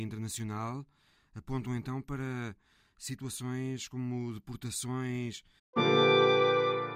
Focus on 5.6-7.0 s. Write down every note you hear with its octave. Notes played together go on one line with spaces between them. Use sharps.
A#2 D3 F3 G4 B4 D6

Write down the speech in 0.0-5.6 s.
Internacional apontam então para situações como deportações